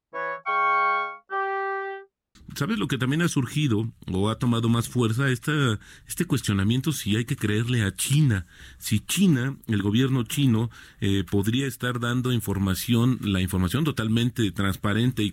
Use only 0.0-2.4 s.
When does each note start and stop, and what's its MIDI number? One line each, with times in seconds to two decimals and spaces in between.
0.13 0.33 52
0.13 0.33 73
0.46 1.13 56
0.46 1.13 77
0.46 1.13 79
0.46 1.13 85
1.31 1.96 67